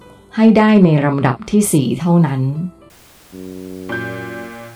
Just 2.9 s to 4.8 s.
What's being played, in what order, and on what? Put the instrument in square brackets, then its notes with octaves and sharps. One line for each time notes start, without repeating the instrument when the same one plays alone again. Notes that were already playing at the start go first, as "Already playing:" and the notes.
[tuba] F#2
[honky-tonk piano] A#2 G6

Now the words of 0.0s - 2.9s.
ให้ได้ในลำดับที่สี่เท่านั้น